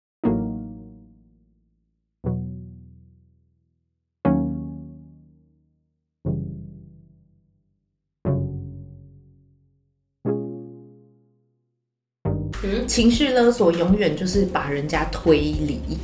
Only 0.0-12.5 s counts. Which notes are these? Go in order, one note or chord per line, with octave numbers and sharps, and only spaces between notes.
A1 A2 F#3 A#3 D#4
E2 B2 F#3
D#2 D#3 F#3 A#3 C#4
G1 F#2 C#3 E3 G3
G1 F#2 C#3
B2 G#3 C#4 F4 G#4
G#1 G2 D#3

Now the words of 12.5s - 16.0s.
嗯，情绪勒索永远就是把人家推离。